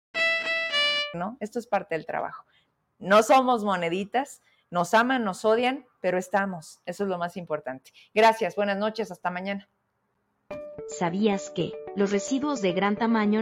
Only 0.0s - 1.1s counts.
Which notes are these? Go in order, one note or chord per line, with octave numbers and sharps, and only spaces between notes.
E5
E5
D5